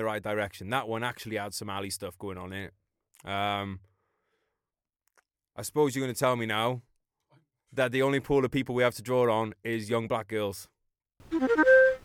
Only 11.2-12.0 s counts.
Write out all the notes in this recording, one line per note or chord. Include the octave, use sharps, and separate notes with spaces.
E4
C4
A#4
D#4
C5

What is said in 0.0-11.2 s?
right direction. That one actually had some alley stuff going on in it. Um, I suppose you're going to tell me now that the only pool of people we have to draw on is young black girls,